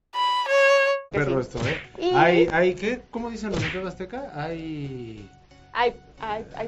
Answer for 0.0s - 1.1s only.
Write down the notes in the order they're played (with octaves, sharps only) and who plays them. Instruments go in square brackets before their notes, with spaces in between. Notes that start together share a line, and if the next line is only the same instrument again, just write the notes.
[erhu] B5
C#5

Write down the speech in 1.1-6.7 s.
perro sí. esto, ¿eh? Y- Hay, hay, ¿qué? ¿Cómo dicen los de Azteca? Hay... Hay, hay, hay